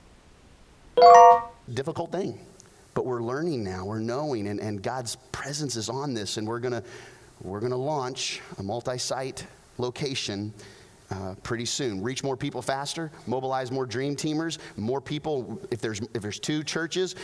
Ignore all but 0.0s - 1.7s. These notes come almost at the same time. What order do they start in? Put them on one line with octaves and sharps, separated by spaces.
B4 F5 C#6 D6 A#5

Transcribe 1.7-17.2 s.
a difficult thing. But we're learning now, we're knowing, and, and God's presence is on this, and we're gonna, we're gonna launch a multi site location uh, pretty soon. Reach more people faster, mobilize more dream teamers, more people. If there's, if there's two churches,